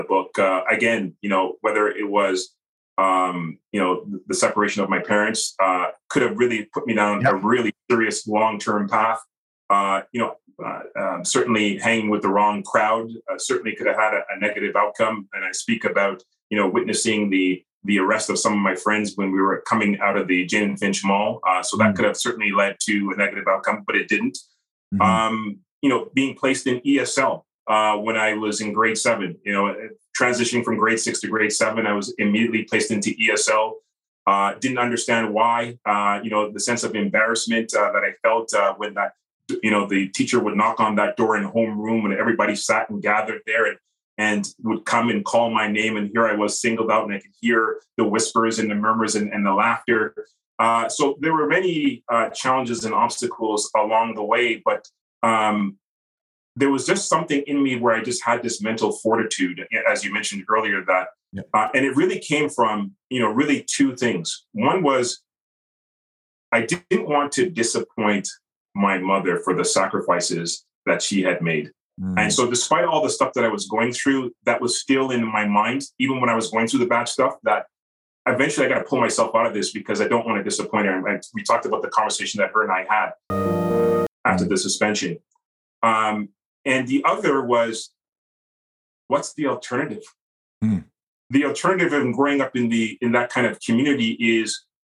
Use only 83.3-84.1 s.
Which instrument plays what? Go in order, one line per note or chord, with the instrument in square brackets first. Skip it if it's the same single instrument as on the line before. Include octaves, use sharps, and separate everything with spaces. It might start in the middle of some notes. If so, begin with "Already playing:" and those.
Already playing: [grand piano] G2 A#4 [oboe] D#5
[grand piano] F3
A#3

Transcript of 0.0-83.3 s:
book. Uh, again, you know, whether it was um, you know, the separation of my parents uh, could have really put me down yep. a really serious long term path. Uh, you know, uh, um, certainly hanging with the wrong crowd uh, certainly could have had a, a, negative outcome. And I speak about you know witnessing the the arrest of some of my friends when we were coming out of the Jane and Finch Mall. Uh, so that mm-hmm. could have certainly led to a negative outcome, but it didn't. Mm-hmm. Um, you know, being placed in ESL uh, when I was in grade seven. You know, transitioning from grade six to grade seven, I was immediately placed into ESL. Uh, didn't understand why. Uh, you know, the sense of embarrassment uh, that I felt uh, when that, you know, the teacher would knock on that door in the homeroom when everybody sat and gathered there and and would come and call my name. And here I was singled out, and I could hear the whispers and the murmurs and, and the laughter. Uh, so there were many uh, challenges and obstacles along the way, but um, there was just something in me where I just had this mental fortitude, as you mentioned earlier, that, yeah. uh, and it really came from, you know, really two things. One was I didn't want to disappoint my mother for the sacrifices that she had made. Mm. And so, despite all the stuff that I was going through, that was still in my mind, even when I was going through the bad stuff, that eventually I got to pull myself out of this because I don't want to disappoint her. And we talked about the conversation that her and I had